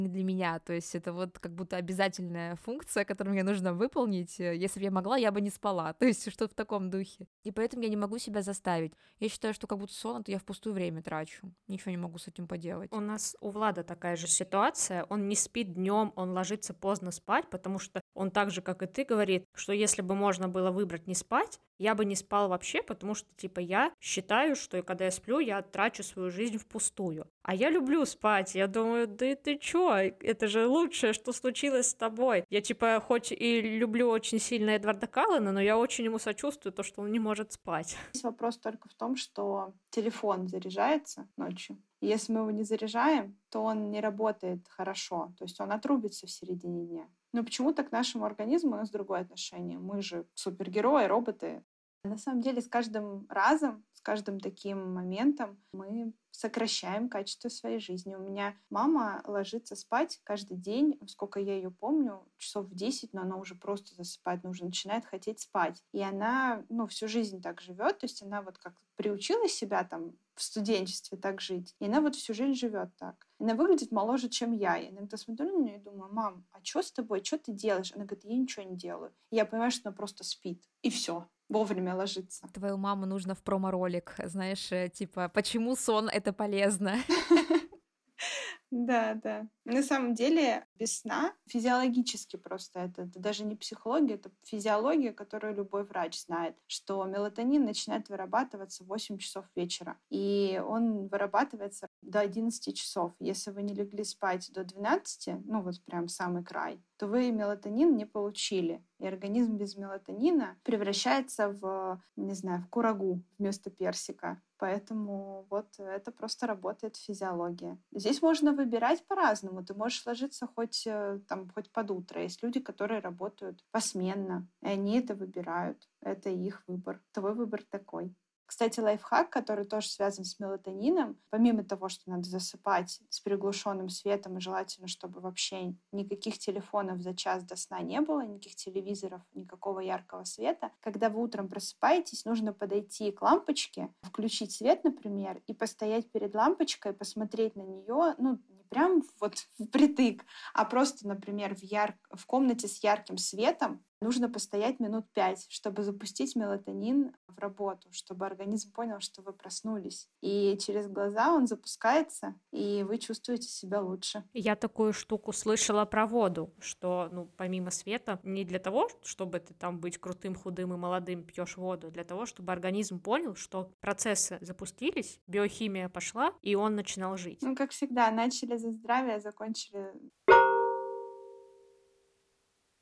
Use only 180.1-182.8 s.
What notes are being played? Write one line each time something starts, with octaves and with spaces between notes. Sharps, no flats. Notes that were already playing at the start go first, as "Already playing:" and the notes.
G4 A#4 C5 A#5 D6